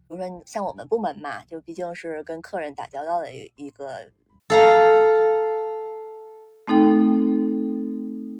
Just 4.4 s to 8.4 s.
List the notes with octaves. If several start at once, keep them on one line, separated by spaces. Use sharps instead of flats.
A4 F5 A#5
A3 C4 D#4 A4 G5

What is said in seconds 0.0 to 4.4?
比如说，像我们部门嘛，就毕竟是跟客人打交道的一一个